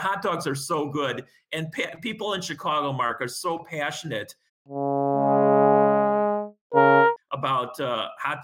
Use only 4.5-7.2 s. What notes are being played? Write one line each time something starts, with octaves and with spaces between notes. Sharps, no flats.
C#3
G#3
C#3 A#4